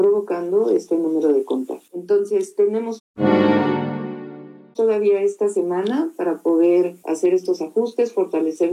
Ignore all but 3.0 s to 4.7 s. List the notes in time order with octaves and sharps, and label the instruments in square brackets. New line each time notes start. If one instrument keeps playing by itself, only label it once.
[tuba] G#2 [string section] D3 G3 A#3 D4 F#4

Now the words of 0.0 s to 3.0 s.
provocando este número de contagios. Entonces, tenemos